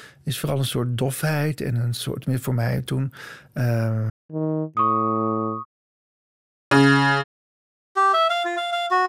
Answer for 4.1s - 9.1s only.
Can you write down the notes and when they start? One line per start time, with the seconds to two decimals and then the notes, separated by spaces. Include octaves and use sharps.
4.32 D#3
4.77 A2 C#6 D#6
6.71 C#3
7.96 G4
8.14 E5
8.30 F5
8.45 F4
8.57 F5
8.72 F5
8.91 F#4